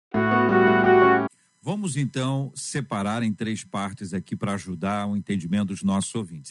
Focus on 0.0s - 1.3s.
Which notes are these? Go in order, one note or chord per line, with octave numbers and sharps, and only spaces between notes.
A2 F#4
B3
G3 F#4
A2
F#4 G4
C#4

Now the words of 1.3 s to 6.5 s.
Vamos então separar em três partes aqui para ajudar o entendimento dos nossos ouvintes.